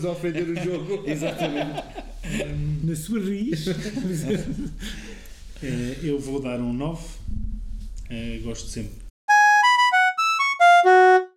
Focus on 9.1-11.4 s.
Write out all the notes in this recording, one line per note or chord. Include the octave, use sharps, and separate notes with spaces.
G#5
B5
B5
F#5
E6
C#6
F5
F#4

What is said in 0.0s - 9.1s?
estamos a ofender o jogo. Exatamente. Na sua raiz, Eh, eu vou dar um 9. Eh, gosto sempre